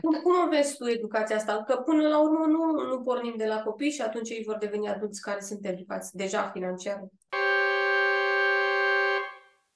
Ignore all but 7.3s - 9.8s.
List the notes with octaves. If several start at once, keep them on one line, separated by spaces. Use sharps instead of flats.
G4 C5 C#5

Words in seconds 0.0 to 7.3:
cum, cum o vezi tu educația asta? Că până la urmă nu, nu pornim de la copii și atunci ei vor deveni adulți care sunt educați deja financiar.